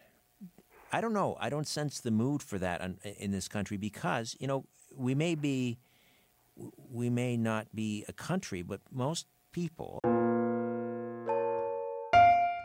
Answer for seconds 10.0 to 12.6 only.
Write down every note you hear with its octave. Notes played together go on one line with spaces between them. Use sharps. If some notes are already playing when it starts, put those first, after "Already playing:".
A#2 B4
A#4 C#5 A5
F5 D7